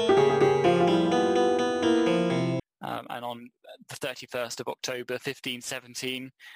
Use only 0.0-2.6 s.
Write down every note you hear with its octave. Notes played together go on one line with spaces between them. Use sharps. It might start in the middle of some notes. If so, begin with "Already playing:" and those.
Already playing: A3 A#4
G4
C#3 G#4
G#4
C#3 G4
F3 F4
F4
G3 E4
B3
B3
B3
A#3 E4
F3
C3